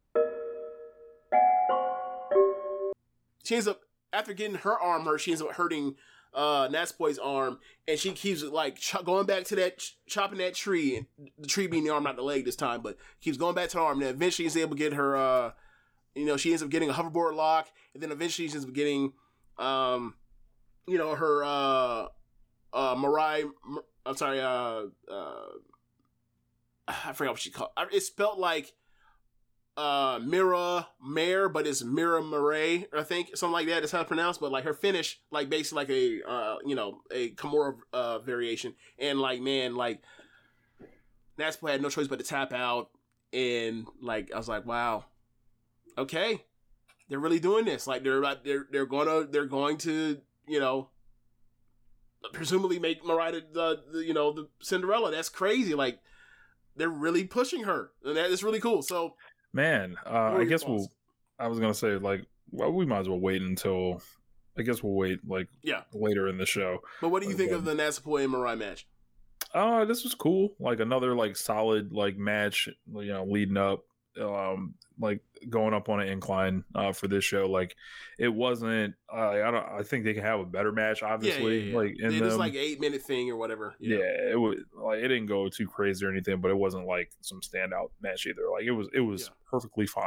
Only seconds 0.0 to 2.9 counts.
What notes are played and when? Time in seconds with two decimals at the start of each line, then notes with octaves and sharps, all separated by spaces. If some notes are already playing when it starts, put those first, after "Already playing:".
0.15 A#4 D#5
1.32 D#5 F#5 G#5
1.69 C5 C6 C#6
2.31 G4 D5